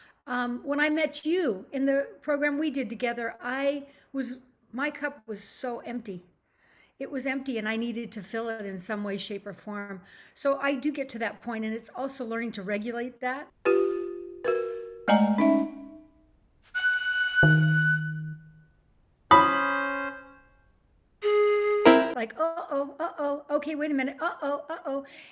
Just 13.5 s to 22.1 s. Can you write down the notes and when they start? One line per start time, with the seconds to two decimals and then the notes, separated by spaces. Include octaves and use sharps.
13.65 F4 G4 B4
14.44 F#4 A#4 B4
15.08 G#3 A3 D5 D#5 G#5 A#5
15.38 C#4 D#4 E5
16.75 F#6
17.43 D#3
19.31 C#4 C5 B5 D#6
21.23 G#4
21.85 C4 E4 A#4